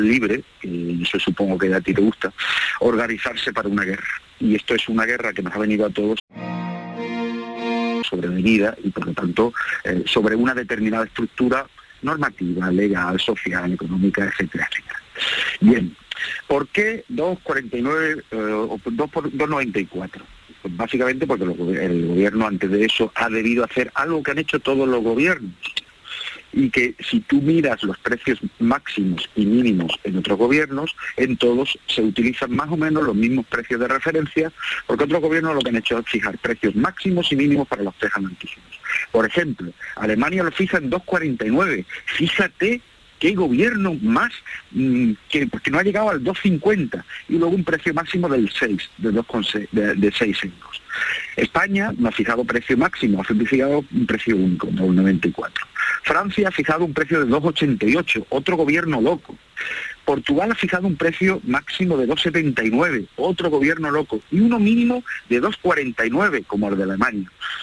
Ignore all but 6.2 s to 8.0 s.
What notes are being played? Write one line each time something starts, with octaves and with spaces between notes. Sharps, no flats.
A#2 F3 D#4
A#3 F4 A#4
A#3 F4 A#4